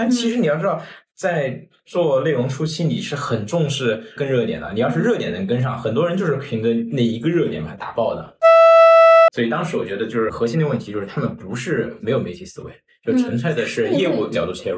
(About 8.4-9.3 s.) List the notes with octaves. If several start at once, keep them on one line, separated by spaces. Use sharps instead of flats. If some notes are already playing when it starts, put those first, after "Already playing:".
E5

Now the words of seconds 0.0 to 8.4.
但其实你要知道，在做内容初期，你是很重视跟热点的。你要是热点能跟上，很多人就是凭着那一个热点把它打爆的。